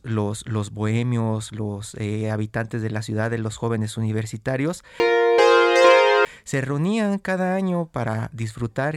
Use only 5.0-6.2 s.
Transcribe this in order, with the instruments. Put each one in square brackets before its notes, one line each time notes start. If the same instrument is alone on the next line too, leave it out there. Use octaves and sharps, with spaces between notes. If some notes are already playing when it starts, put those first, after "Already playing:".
Already playing: [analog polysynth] F4 A#4
G#4 C5
C5
F4 A#4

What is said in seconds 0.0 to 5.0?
los, los bohemios, los eh, habitantes de la ciudad, de los jóvenes universitarios,